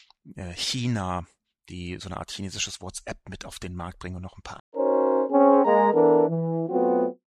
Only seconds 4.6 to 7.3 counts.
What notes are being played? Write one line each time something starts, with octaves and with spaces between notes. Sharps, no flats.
C#4 D#4 F#4 A#4 C5 C#5
C4 C#4 G#4
G#3 A#3 A#5
E3 B3 D4 A4 A#4
E3
F#3 A3 B3 C4 F4 F#4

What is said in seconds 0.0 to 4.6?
äh, China, die so eine Art chinesisches WhatsApp mit auf den Markt bringen und noch ein paar